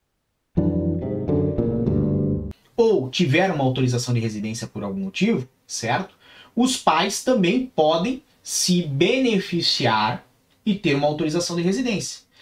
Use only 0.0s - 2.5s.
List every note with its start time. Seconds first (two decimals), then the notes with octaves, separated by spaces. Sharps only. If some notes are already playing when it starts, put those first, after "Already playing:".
0.57 F2 E3 F#3 D4
1.02 G#2 C3
1.28 F#2 D3
1.58 A1 A#2 C#3
1.86 F#1 D2 G2